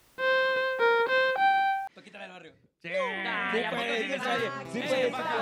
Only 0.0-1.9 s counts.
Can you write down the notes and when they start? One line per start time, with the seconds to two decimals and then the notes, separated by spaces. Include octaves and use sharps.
0.20 C5
0.80 A#4
1.09 C5
1.38 G5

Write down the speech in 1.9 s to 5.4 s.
Paquita del barrio. Sí. Ay, ¿a poco puede, sí.